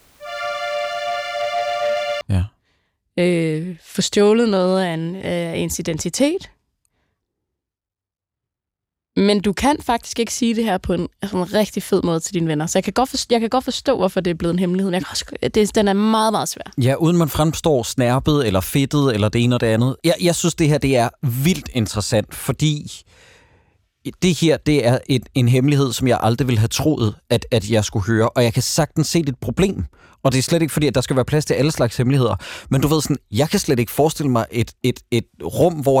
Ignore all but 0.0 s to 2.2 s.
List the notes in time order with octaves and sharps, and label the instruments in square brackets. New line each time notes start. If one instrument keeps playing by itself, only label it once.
[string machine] D5 F5